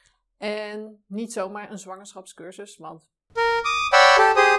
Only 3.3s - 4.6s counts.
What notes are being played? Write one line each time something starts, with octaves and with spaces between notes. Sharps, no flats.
A#4
D6 D#6
C#5 D5 F#5 G5 B5 E6
G4 A4
G4 G#4 C5 D#6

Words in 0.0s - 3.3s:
En niet zomaar een zwangerschapscursus, want